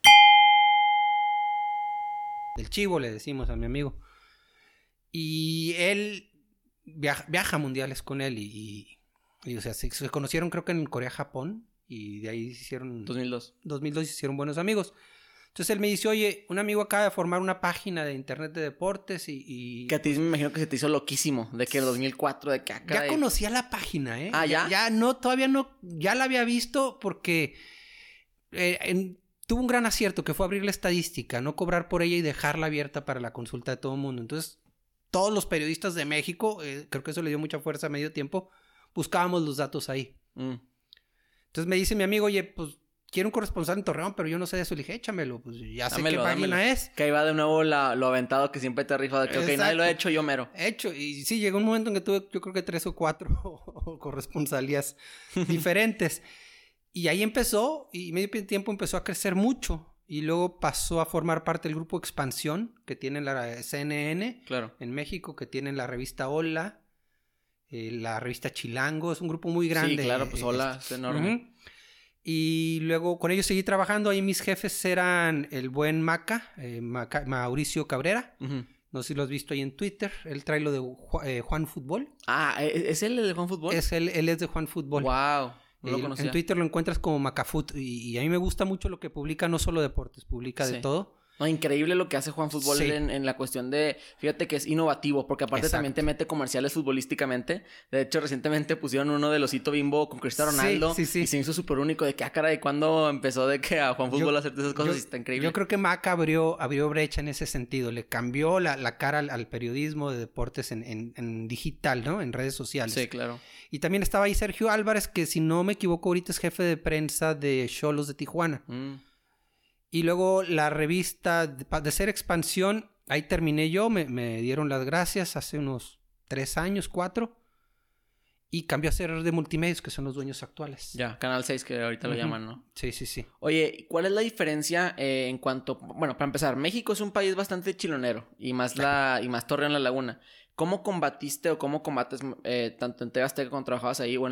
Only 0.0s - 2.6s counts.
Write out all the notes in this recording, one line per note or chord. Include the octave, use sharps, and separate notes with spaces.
G#5 C7 G7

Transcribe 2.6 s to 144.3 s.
del Chivo le decimos a mi amigo. Y él viaja, mundiales con él y, o sea, se, conocieron creo que en Corea, Japón y de ahí se hicieron... 2002. 2002 se hicieron buenos amigos. Entonces él me dice, oye, un amigo acaba de formar una página de internet de deportes y... Que a ti me imagino que se te hizo loquísimo, de que en 2004, de que acá... Ya conocía la página, ¿eh? Ah, ¿ya? Ya, no, todavía no, ya la había visto porque eh, tuvo un gran acierto que fue abrir la estadística, no cobrar por ella y dejarla abierta para la consulta de todo el mundo. Entonces todos los periodistas de México, eh, creo que eso le dio mucha fuerza a medio tiempo, buscábamos los datos ahí. Mm. Entonces me dice mi amigo, oye, pues quiero un corresponsal en Torreón, pero yo no sé de eso. Le dije, échamelo, pues ya sé qué página es. Que ahí va de nuevo lo aventado que siempre te rifa de que, ok, nadie lo ha hecho, yo mero. Hecho, y sí, llegó un momento en que tuve, yo creo que tres o cuatro corresponsalías diferentes. Y ahí empezó, y medio tiempo empezó a crecer mucho. Y luego pasó a formar parte del grupo Expansión, que tiene la CNN Claro. en México, que tiene la revista Hola, eh, la revista Chilango, es un grupo muy grande. Sí, claro, pues hola, este, es enorme. Y luego con ellos seguí trabajando. Ahí mis jefes eran el buen Maca, eh, Maca- Mauricio Cabrera. No sé si lo has visto ahí en Twitter. Él trae lo de Ju- eh, Juan Fútbol. Ah, ¿e- ¿es él el de Juan Fútbol? Es él, él es de Juan Fútbol. Wow, no lo conocía. en Twitter lo encuentras como Macafut. Y, y a mí me gusta mucho lo que publica, no solo deportes, publica de todo. No, increíble lo que hace Juan Fútbol Sí. en, en la cuestión de, fíjate que es innovativo, porque aparte Exacto. también te mete comerciales futbolísticamente. De hecho, recientemente pusieron uno de Losito Bimbo con Cristiano Ronaldo. sí, sí. Y se hizo súper único de que, ah, caray, ¿cuándo empezó de que a Juan Fútbol Yo- a hacer esas cosas? yo- está increíble. Yo creo que Maca abrió, abrió brecha en ese sentido. Le cambió la, la cara al, al periodismo de deportes en, en- en digital, ¿no? En redes sociales. Sí, claro. Y también estaba ahí Sergio Álvarez, que si no me equivoco, ahorita es jefe de prensa de Cholos de Tijuana. Mm. Y luego la revista de, de Ser Expansión, ahí terminé yo, me, me dieron las gracias hace unos tres años, cuatro. Y cambió a ser de multimedios, que son los dueños actuales. Ya, Canal 6 que ahorita lo llaman, ¿no? Sí, sí, sí. Oye, ¿y ¿cuál es la diferencia eh, en cuanto, bueno, para empezar, México es un país bastante chilonero y más la y más Torreón la Laguna. ¿Cómo combatiste o cómo combates eh, tanto en TV Azteca cuando trabajabas ahí o en